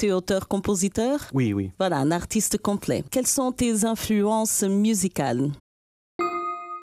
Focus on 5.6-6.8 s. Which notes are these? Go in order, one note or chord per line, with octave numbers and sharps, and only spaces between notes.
F4 D#6